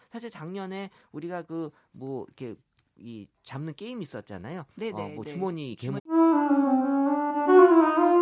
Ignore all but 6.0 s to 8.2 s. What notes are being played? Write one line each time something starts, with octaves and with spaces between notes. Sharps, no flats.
E4
D4
C#4
C4
C#4
D4
D4
F#4
F4
E4
D#4
F4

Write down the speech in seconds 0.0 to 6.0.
사실 작년에 우리가 그 뭐 이렇게 이 잡는 게임이 있었잖아요. 네네, 어, 네, 뭐 네. 주머니 괴물.